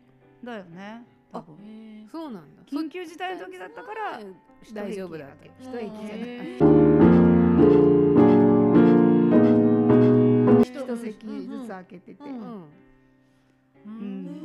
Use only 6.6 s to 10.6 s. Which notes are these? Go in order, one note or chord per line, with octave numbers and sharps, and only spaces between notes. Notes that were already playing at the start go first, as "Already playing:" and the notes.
Already playing: D#2 D#3 G#3 D4 F4
F2 F3 A#3
D3 F3 G#3
A#2 F#3 D4 G#4
D3 F3 A#3 F4
A#2 G#3 B3 D#4
B2 G#3 D#4
A#2 G#3 B3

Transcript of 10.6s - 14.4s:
一席ずつ開けてて、うん。